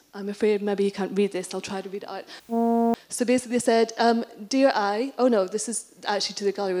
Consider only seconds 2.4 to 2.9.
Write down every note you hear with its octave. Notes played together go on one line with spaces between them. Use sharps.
A#3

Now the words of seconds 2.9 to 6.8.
So basically, they said, um, Dear Ai, oh no, this is actually to the gallery